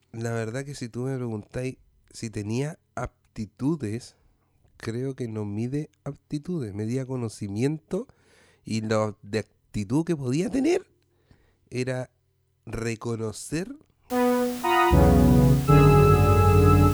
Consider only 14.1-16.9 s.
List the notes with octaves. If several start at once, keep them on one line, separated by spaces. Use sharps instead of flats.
B3
F4 F#5 A#5 B5 D#6
B1 E2 C#3 B3
G#1 F#2 D3 G#4 E6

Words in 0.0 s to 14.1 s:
la verdad que si tú me preguntáis si tenía aptitudes, creo que no mide aptitudes, medía conocimiento y lo de actitud que podía tener era reconocer